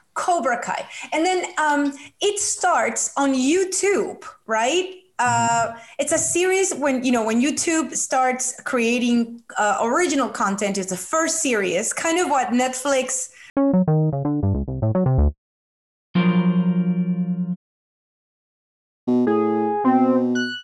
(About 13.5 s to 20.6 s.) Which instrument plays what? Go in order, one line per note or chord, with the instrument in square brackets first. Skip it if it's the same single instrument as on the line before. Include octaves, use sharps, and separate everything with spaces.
[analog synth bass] C#4
F#3
D#3
C#3
D3
G2
C#2
C2
A2
F#3
C3
D2
[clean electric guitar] F3 F#3 D4 F4 A#4 C5
[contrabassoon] B2
[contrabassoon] A2 [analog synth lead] G#4
[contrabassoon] B2 [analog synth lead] C4
[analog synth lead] F#6